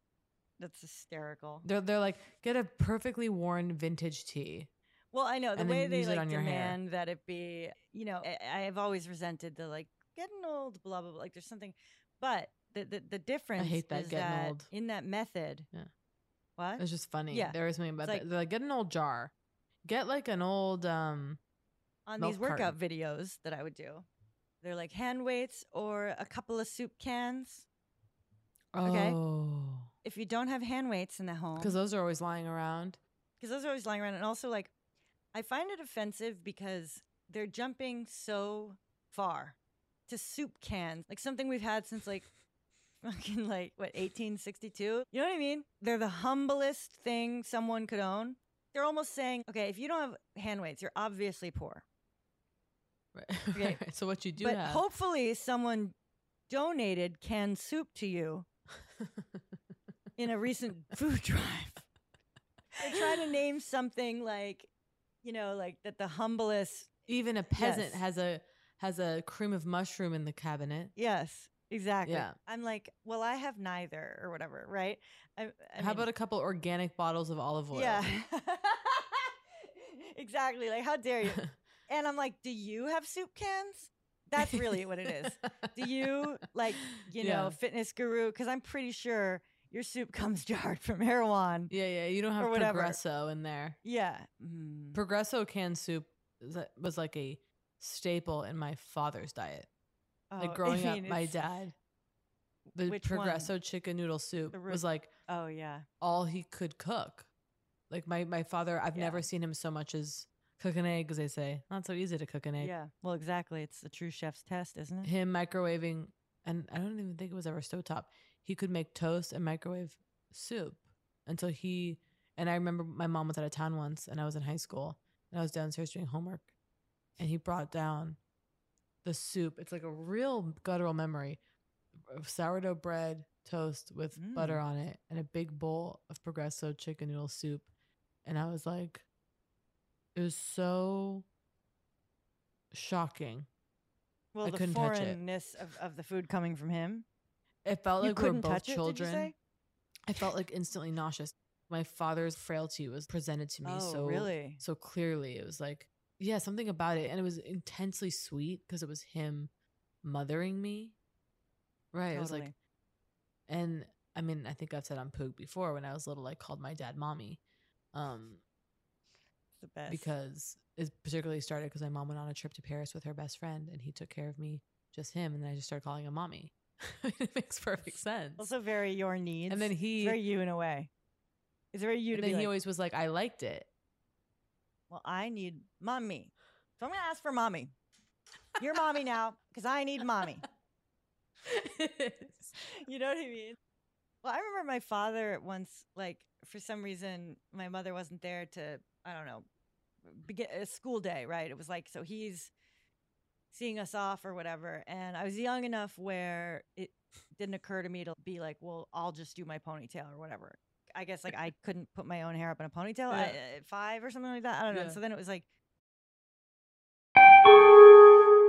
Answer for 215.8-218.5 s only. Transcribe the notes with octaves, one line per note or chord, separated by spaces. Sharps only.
G5
G#4 A4 C#6